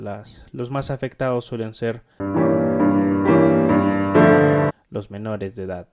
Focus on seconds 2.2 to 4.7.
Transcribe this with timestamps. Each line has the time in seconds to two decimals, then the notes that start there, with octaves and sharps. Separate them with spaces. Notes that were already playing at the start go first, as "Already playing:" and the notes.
Already playing: G2
2.34 E3 A#3 C#4 G4
2.80 G2
3.25 E3 A#3 C#4 G4
3.69 G2
4.14 D3 F3 A3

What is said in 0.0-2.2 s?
las, los más afectados suelen ser